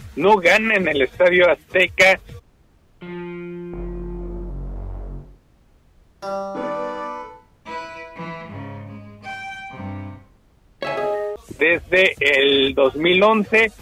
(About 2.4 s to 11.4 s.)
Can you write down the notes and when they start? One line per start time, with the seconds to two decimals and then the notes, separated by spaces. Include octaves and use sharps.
3.02 F3
3.73 F#1
6.23 G3
6.55 D#3 B3 A4 B4 D5
7.66 E4 B4
8.16 E3
8.48 G#2 C#3
8.87 G#3
9.23 G5
9.70 G2 C3
10.82 C#5 E5 G#5
10.97 G#4 D#5